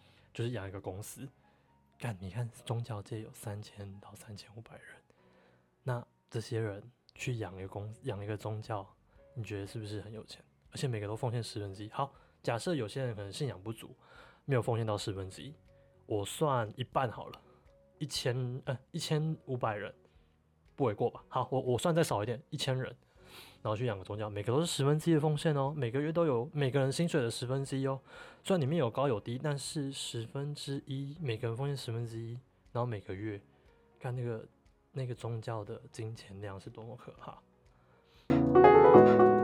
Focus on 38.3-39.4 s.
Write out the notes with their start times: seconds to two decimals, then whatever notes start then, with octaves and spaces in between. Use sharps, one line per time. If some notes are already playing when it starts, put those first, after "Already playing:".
Already playing: E2 C#3 E3 B3
38.55 F#4
38.64 G#4
38.74 A4
38.84 B4
38.94 A2 G#3 B3 F#4
39.19 F#4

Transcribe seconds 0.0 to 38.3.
就是养一个公司。干，你看宗教界有三千到三千五百人，那这些人去养一个公养一个宗教，你觉得是不是很有钱？而且每个都奉献十分之一，好。假设有些人可能信仰不足，没有奉献到十分之一，我算一半好了，一千呃一千五百人不为过吧？好，我我算再少一点，一千人，然后去养个宗教，每个都是十分之一的奉献哦，每个月都有每个人薪水的十分之一哦，虽然里面有高有低，但是十分之一，每个人奉献十分之一，然后每个月看那个那个宗教的金钱量是多么可怕。